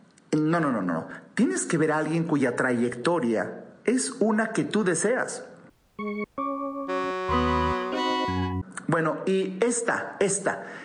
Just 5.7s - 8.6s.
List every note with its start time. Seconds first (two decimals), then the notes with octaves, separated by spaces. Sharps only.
5.99 G#3 C#6
6.38 C#4 C#6 D6
6.88 F#3
7.29 D#2 B3 B4 C6 D#6
7.92 C4 D#4 F#4 B5
8.28 F#2 G#5